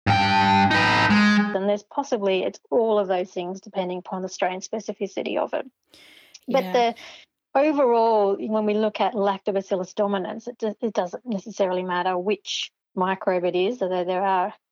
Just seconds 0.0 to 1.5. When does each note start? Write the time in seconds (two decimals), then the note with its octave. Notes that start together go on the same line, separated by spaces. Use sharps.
0.07 G2 G5
0.71 D#4 B4
1.10 G#3